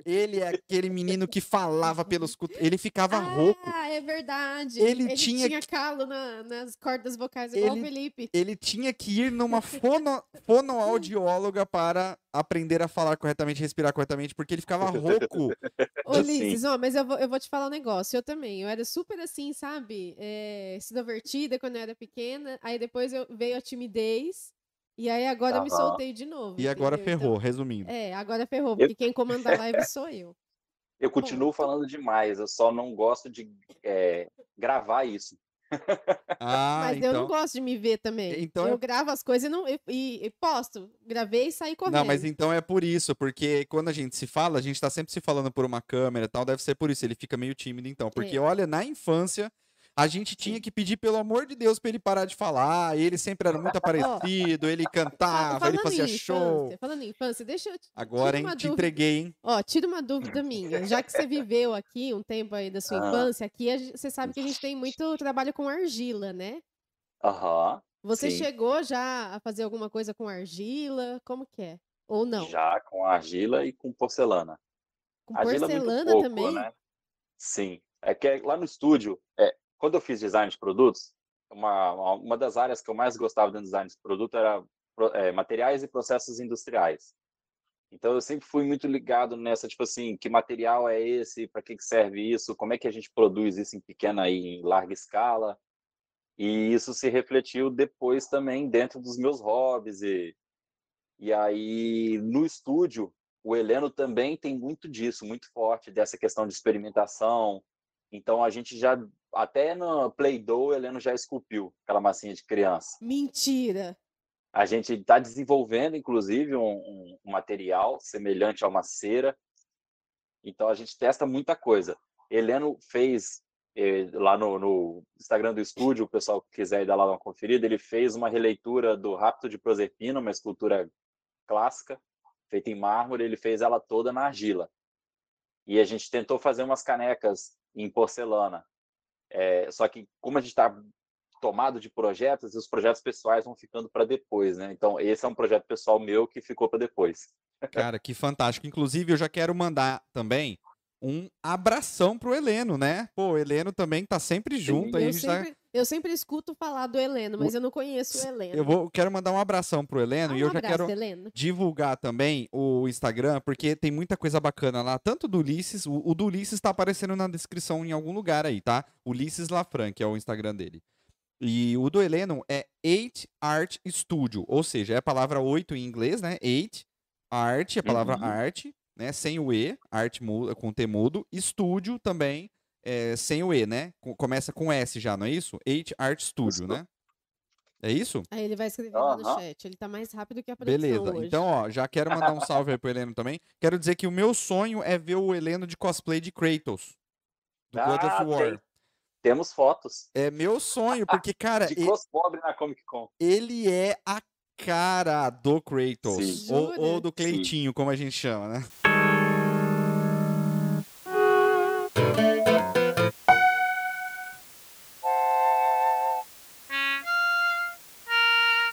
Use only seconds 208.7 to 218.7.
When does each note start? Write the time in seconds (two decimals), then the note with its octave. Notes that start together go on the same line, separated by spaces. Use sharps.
208.85 D#3 G3 G#3 A4 C#5
211.10 F#4 G#4
211.96 G#2 B2 D3
212.14 A3 D4
212.46 F3 A3 B3
212.58 F#2
212.75 F3 B3
212.97 A2 F3
213.28 F#5
215.03 C5 E5 F#5 A5
216.71 C#4
217.05 F5
218.09 A#4